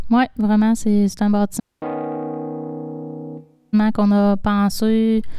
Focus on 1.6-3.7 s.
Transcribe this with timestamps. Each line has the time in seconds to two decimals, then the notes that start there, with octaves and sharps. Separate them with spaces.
1.82 D#3 B3 C#4